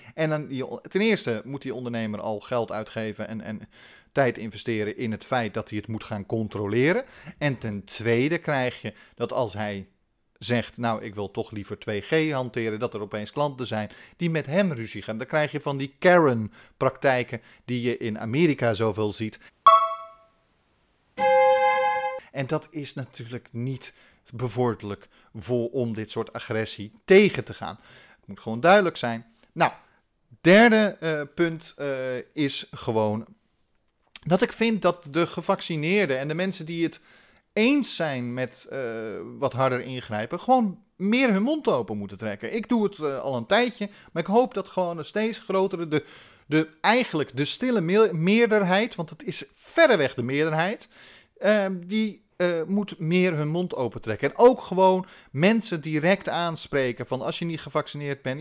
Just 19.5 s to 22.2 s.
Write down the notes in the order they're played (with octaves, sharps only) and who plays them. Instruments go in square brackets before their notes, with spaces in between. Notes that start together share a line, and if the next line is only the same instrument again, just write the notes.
[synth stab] E5 C#6
[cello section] C5 [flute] G#5